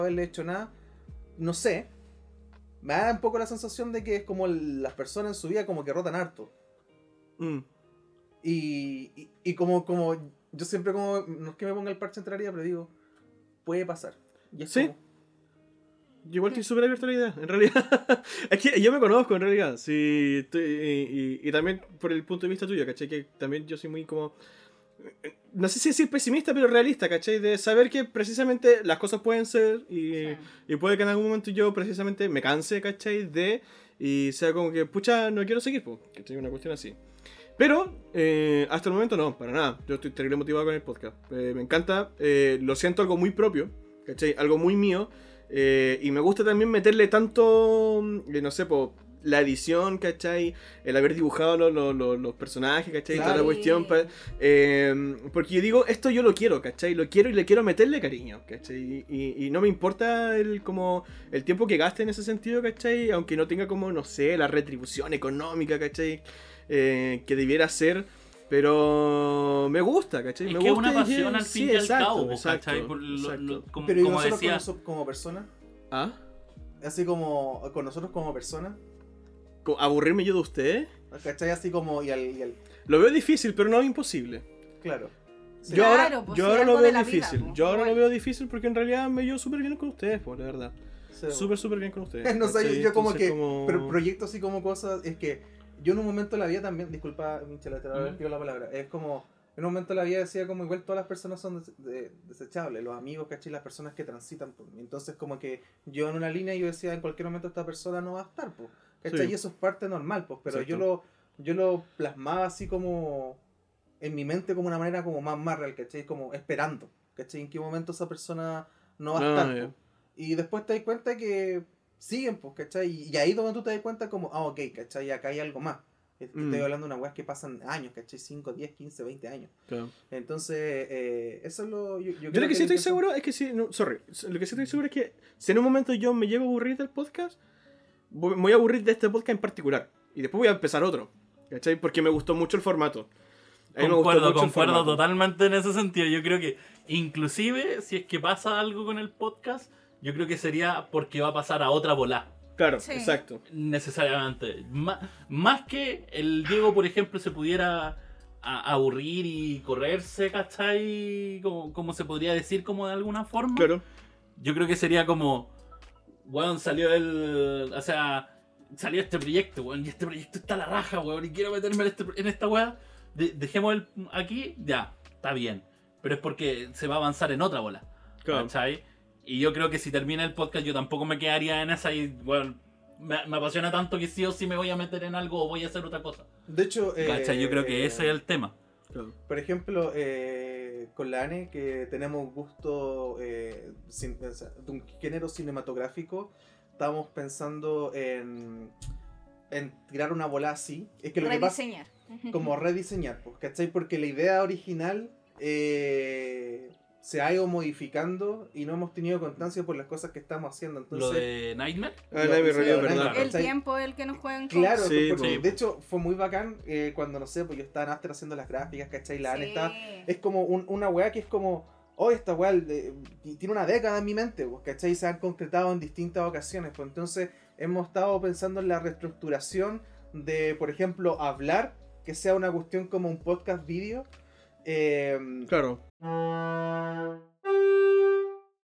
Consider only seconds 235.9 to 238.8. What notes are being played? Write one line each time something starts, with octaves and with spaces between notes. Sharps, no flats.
E3
G4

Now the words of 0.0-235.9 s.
haberle hecho nada, no sé. Me da un poco la sensación de que es como el- las personas en su vida como que rotan harto. Mm. Y, y, y como, como yo siempre como, no es que me ponga el parche en herida, pero digo, puede pasar. Y es Sí. como- Yo igual estoy súper abierto a la idea, en realidad. es que yo me conozco, en realidad. Sí, estoy- y, y- y también por el punto de vista tuyo, ¿cachai? Que también yo soy muy como... No sé si decir pesimista, pero realista, ¿cachai? De saber que precisamente las cosas pueden ser y, Sí. y puede que en algún momento yo precisamente me canse, ¿cachai? De... Y sea como que, pucha, no quiero seguir, pues, ¿cachai? Una cuestión así. Pero eh, hasta el momento no, para nada. Yo estoy terrible motivado con el podcast. Eh, me encanta, eh, lo siento algo muy propio, ¿cachai? Algo muy mío. eh, y me gusta también meterle tanto, eh, no sé, po, la edición, ¿cachai? El haber dibujado lo- lo- lo- los personajes, ¿cachai? Toda la Claro. cuestión. eh, porque yo digo, esto yo lo quiero, ¿cachai? Lo quiero y le quiero meterle cariño, ¿cachai? Y, y no me importa el, como, el tiempo que gaste en ese sentido, ¿cachai? Aunque no tenga como, no sé, la retribución económica, ¿cachai? Eh, que debiera ser. Pero me gusta, ¿cachai? Es me que es gusta una pasión al fin sí, y al exacto, cabo, exacto, ¿cachai? Por lo- exacto. lo- como, Pero ¿y como nosotros decía, con noso- como persona? ¿Ah? Así como con nosotros como persona. aburrirme yo de ustedes. ¿Cachai? Así como, y al, y al- Lo veo difícil, pero no imposible. claro. Sí. Yo Claro, ahora, pues, yo ahora lo veo la vida, difícil. pues, yo ahora lo veo difícil porque en realidad me llevo súper bien con ustedes, pues, de verdad. Sí. Súper, súper bien con ustedes. no sé, yo, como Entonces, que como- pro- proyecto así como cosas, es que yo en un momento de la vida también, disculpa Michelle, te Ujú. pido la palabra, es como, en un momento de la vida decía como igual todas las personas son des- de- desechables, los amigos, ¿cachai? Las personas que transitan por mí. Entonces como que yo en una línea yo decía en cualquier momento esta persona no va a estar, pues, ¿cachai? Sí. Y eso es parte normal, pues, pero yo lo, yo lo plasmaba así como en mi mente como una manera como más, más real, ¿cachai? Como esperando, ¿cachai? En qué momento esa persona no va a No, estar. Y después te das cuenta que siguen, pues, ¿cachai? Y ahí donde tú te das cuenta como, ah, ok, ¿cachai? Acá hay algo más. Es- Mm. Estoy hablando de una weas que pasan años, ¿cachai? 5, 10, 15, 20 años. Claro. Entonces, eh, eso es lo... Yo, yo Yo creo lo que sí estoy seguro es que si. No, sorry. Lo que sí estoy seguro es que si en un momento yo me llego a aburrir del podcast, voy- me voy a aburrir de este podcast en particular. Y después voy a empezar otro. ¿Cachai? Porque me gustó mucho el formato. A mí me gustó Concuerdo, el concuerdo formato. totalmente en ese sentido. Yo creo que, inclusive, si es que pasa algo con el podcast, yo creo que sería porque va a pasar a otra bola. Claro, Sí. exacto. Necesariamente. Ma- más que el Diego, por ejemplo, se pudiera aburrir y correrse, ¿cachai? Como, como se podría decir, como de alguna forma. Claro. Yo creo que sería como, weón, salió el, o sea, salió este proyecto, weón, y este proyecto está a la raja, weón, y quiero meterme en, este- en esta weá, de- dejemos el, aquí, ya, está bien, pero es porque se va a avanzar en otra bola, Claro. ¿cachai? Y yo creo que si termina el podcast yo tampoco me quedaría en esa y, weón, me, me apasiona tanto que sí o sí me voy a meter en algo o voy a hacer otra cosa, De hecho... eh. Yo creo que ese es el tema. claro. Por ejemplo, eh, con la ANE, que tenemos gusto eh, cin- o sea, de un género cinematográfico, estábamos pensando en, en tirar una bola así. Es que lo que pasa, Rediseñar. como rediseñar, pues, ¿cachai? Porque la idea original eh, se ha ido modificando y no hemos tenido constancia por las cosas que estamos haciendo. Entonces, Lo de Nightmare, Ah, Lo- Nightmare sí, Review, lo- verdad. El tiempo el que nos juegan con. Claro, Sí, porque sí. de hecho fue muy bacán eh, cuando, no sé, pues yo estaba en After haciendo las gráficas, ¿cachai? La Sí. estaba es como un- una weá que es como, oh, esta weá eh, tiene una década en mi mente, pues, ¿cachai? Se han concretado en distintas ocasiones. Pues entonces hemos estado pensando en la reestructuración de, por ejemplo, hablar, que sea una cuestión como un podcast vídeo. Eh, Claro.